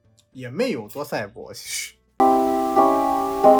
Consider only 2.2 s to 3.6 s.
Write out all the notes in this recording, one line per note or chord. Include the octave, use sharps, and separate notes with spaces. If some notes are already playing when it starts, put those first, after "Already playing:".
Already playing: C4 E4 G4
C#4 E4 G4
G#3 C4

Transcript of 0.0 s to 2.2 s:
也没有多赛博。其实，